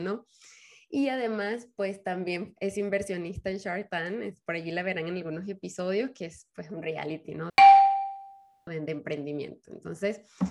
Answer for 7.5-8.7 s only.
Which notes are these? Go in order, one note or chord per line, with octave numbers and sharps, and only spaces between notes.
G5